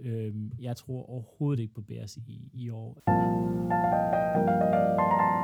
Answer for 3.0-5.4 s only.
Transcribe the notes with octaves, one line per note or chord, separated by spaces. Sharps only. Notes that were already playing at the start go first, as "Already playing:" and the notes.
C2 A#2 F3 F5 A5
F5 A5
F5
D#5 G5
D#5 G5
G2 F3 A#3 G5
F5
D#5
D5 F5
A5 C6
A#5
A5 C6